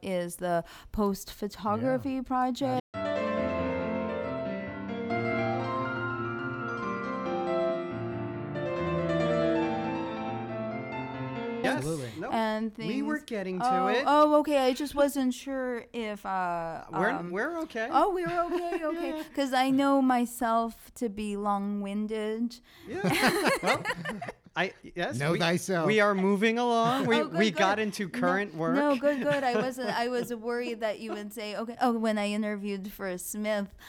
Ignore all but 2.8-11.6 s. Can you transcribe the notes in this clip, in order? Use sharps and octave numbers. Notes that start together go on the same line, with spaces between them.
G2 E5
D5
A3 C5
D5
F2 E5
C5
F2 A#4
C5
A3 A#4
C5
C4
D5
C3 E5
G3
G2
A#3
A#2 F5
E5
A#2
G5
C4
A#5
C6
C3
F6
A#2 F6
E6
A#2
D6
C3 F6
E6
A#3
D6
C6
G3 D6
C4 C6
F3 G5
C4 E5
F3
A#2
G2
D3
F3 D5
C5
E2 C5
D5
E3 E5
D5
A#3 D5
E5
E3
A5
A2 G5
C4 A5
A#5
A3 A5
G5
A#2 G5
A3 E5
C3 F5
C3 A5
C3
A#3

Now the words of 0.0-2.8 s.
is the post photography project.